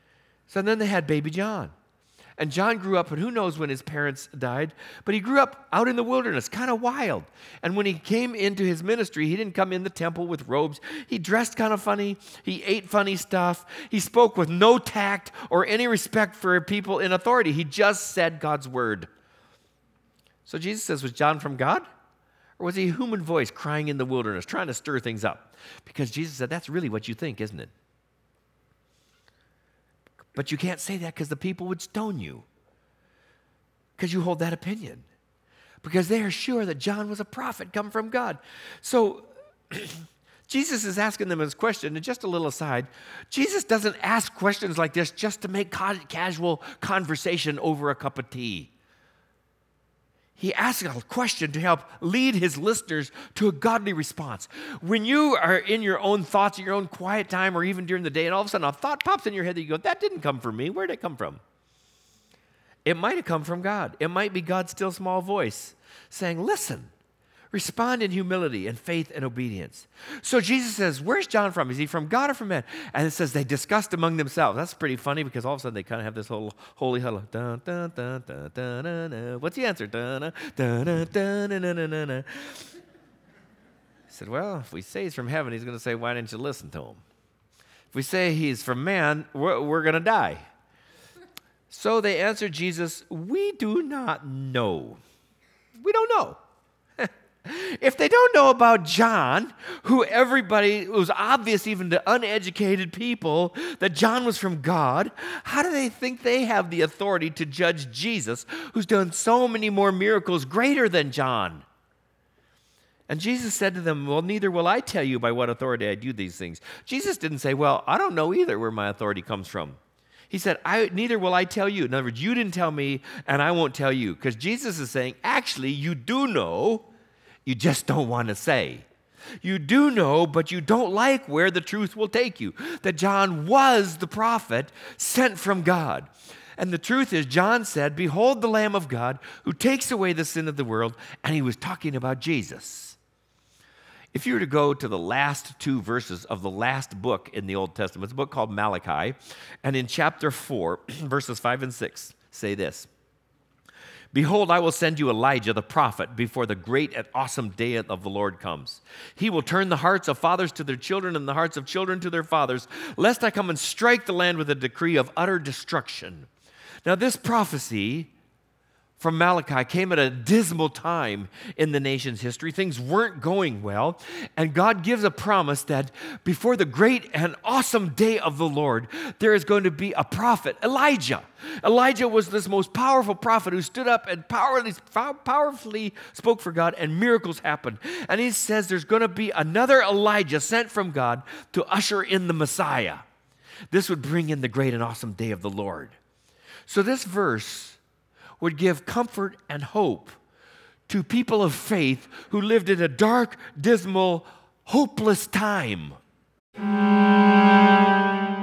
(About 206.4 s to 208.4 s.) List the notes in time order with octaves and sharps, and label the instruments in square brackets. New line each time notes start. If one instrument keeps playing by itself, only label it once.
[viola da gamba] G3 G#3